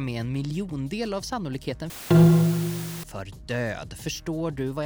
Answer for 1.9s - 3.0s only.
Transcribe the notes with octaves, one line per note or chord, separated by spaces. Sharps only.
A#2 E3 F4